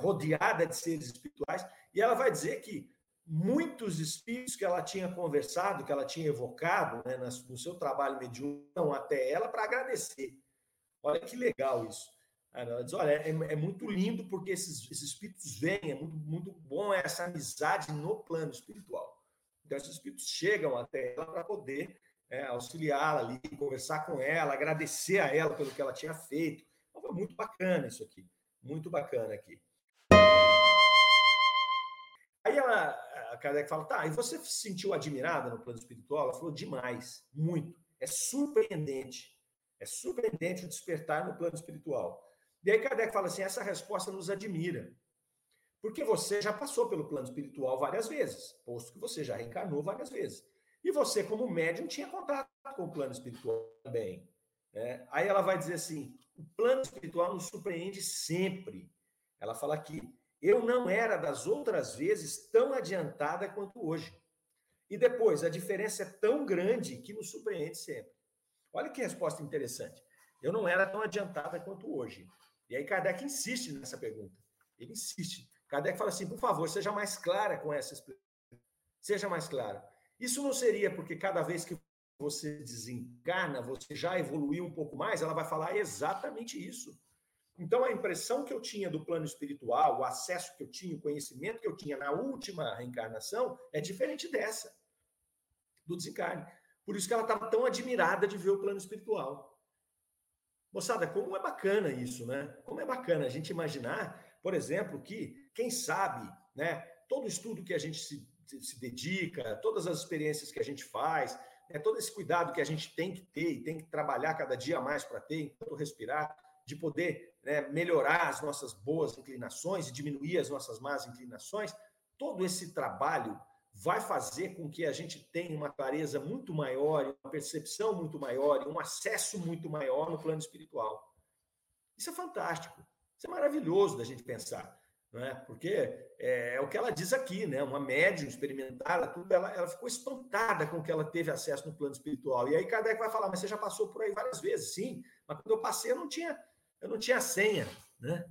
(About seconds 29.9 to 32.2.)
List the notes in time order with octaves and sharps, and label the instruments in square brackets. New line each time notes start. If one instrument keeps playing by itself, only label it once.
[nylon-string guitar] D#5 [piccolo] C6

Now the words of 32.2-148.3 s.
Aí ela, a Kardec fala, tá, e você se sentiu admirada no plano espiritual? Ela falou, demais, muito. É surpreendente. É surpreendente o despertar no plano espiritual. E aí Kardec fala assim: essa resposta nos admira. Porque você já passou pelo plano espiritual várias vezes, posto que você já reencarnou várias vezes. E você, como médium, tinha contato com o plano espiritual também. Né? Aí ela vai dizer assim: o plano espiritual nos surpreende sempre. Ela fala aqui: eu não era das outras vezes tão adiantada quanto hoje. E depois, a diferença é tão grande que nos surpreende sempre. Olha que resposta interessante. Eu não era tão adiantada quanto hoje. E aí Kardec insiste nessa pergunta. Ele insiste. Kardec fala assim, por favor, seja mais clara com essa explicação. Seja mais clara. Isso não seria porque cada vez que você desencarna, você já evoluiu um pouco mais, ela vai falar exatamente isso. Então, a impressão que eu tinha do plano espiritual, o acesso que eu tinha, o conhecimento que eu tinha na última reencarnação, é diferente dessa, do desencarne. Por isso que ela estava tão admirada de ver o plano espiritual. Moçada, como é bacana isso, né? Como é bacana a gente imaginar, por exemplo, que, quem sabe, né, todo estudo que a gente se, se dedica, todas as experiências que a gente faz, é todo esse cuidado que a gente tem que ter e tem que trabalhar cada dia mais para ter, enquanto respirar, de poder né, melhorar as nossas boas inclinações e diminuir as nossas más inclinações, todo esse trabalho vai fazer com que a gente tenha uma clareza muito maior, uma percepção muito maior, um acesso muito maior no plano espiritual. Isso é fantástico, isso é maravilhoso da gente pensar, não é? Porque é, é o que ela diz aqui, né? Uma médium experimentada, tudo, ela, ela ficou espantada com que ela teve acesso no plano espiritual. E aí Kardec vai falar, mas você já passou por aí várias vezes, sim, mas quando eu passei eu não tinha, eu não tinha senha, né?